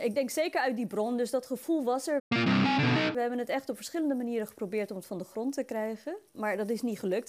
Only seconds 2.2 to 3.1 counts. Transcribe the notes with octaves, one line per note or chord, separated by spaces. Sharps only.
A#3 F4
G2 C3
C4 G#5
B2 D3
D#4 A4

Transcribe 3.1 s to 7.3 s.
We hebben het echt op verschillende manieren geprobeerd om het van de grond te krijgen. Maar dat is niet gelukt.